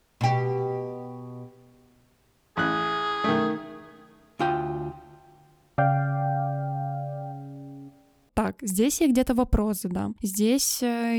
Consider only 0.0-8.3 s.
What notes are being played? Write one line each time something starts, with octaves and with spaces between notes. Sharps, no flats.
B2 G4
A1 G#4 F#6
D#3 A3
D2 F4 G5
C#3 D5 F5 G5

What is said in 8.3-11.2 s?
так, здесь я где-то вопрос задам, здесь э,